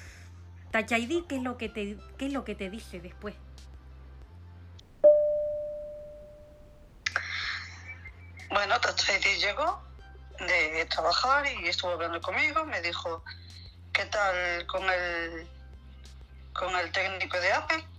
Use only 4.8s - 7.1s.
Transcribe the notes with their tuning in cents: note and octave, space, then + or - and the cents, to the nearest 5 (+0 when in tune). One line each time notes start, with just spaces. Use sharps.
D5 +25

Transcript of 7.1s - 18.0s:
Bueno, Touch ID llegó de trabajar y estuvo hablando conmigo. Me dijo, ¿qué tal con el, con el técnico de Apple?